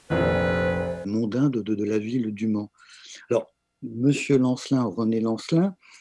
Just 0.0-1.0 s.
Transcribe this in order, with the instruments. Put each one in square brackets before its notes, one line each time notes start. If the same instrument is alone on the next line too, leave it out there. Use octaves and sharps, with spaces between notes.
[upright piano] F1 A#1 [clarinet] B4 [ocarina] C5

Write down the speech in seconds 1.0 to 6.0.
mondain de, la ville du Mans. Alors, Monsieur Lancelin, René Lancelin,